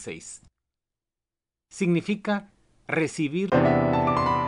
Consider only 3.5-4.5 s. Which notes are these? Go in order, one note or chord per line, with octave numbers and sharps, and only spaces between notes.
E2 C3 E3 B3 D4 C5
E5
A5
D6
C6
B5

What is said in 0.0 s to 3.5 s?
6. Significa recibir